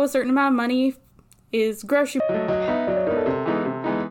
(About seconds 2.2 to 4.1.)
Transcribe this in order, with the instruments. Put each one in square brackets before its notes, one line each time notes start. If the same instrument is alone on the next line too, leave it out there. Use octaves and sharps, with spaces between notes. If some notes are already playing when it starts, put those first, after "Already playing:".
Already playing: [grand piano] C#5 D#5
[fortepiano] F#3
A3
[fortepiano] F#3 [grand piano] D#5
[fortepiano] B3 D#4 [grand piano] E5
[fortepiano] F#3 [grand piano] D5
[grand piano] C#5
[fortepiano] B3 D#4 [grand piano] A#4
[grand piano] A4
[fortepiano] C3
E3 G#3 B3 D#4
C3
E3 G#3 B3 D#4